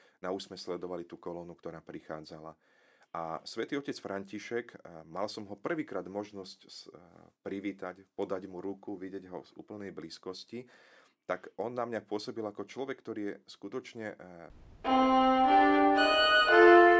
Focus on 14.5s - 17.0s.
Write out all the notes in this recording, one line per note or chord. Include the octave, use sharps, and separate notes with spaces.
C4
D4 G4
D#5 F#6
F4 A4